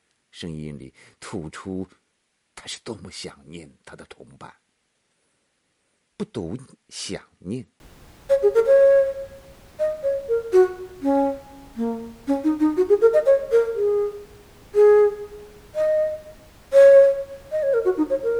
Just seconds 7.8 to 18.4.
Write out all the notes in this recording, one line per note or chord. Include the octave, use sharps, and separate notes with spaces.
C#5
G#4
A#4
C#5
D#5
C#5
A#4
F#4
C#4
A#3
C#4
D#4
D#4
F#4
G#4
A#4
D#5
C#5
A#4
G#4
G#4
D#5
C#5
D#5
C#5
A#4
F#4
D#4
C#5
A#4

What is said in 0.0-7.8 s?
声音里吐出，他是多么想念他的同伴。不独想念，